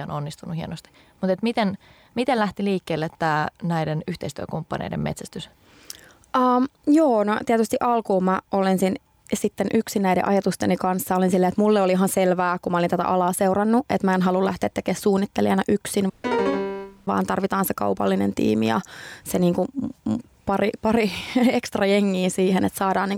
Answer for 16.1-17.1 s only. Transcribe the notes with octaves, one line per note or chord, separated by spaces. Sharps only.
B3
A#4
G3
C#4
G3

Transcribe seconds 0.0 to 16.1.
on onnistunut hienosti. Mutta miten, miten lähti liikkeelle tämä näiden yhteistyökumppaneiden metsästys? Um, joo, no tietysti alkuun mä olen siinä sitten yksin näiden ajatusteni kanssa olin silleen, että mulle oli ihan selvää, kun mä olin tätä alaa seurannut, että mä en halua lähteä tekemään suunnittelijana yksin,